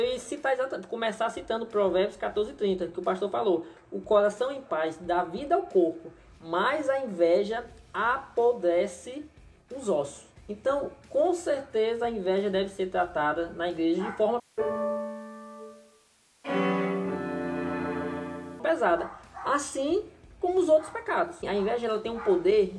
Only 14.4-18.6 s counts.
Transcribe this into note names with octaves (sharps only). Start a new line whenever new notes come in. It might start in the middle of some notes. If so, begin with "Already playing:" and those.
A3 D5
E3 F#3 G3 B3 C#4
F2 D3